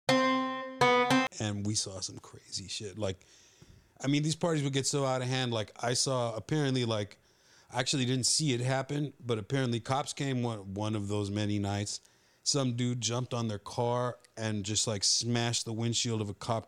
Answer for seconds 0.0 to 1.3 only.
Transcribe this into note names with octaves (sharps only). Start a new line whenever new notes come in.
C4
B3
C4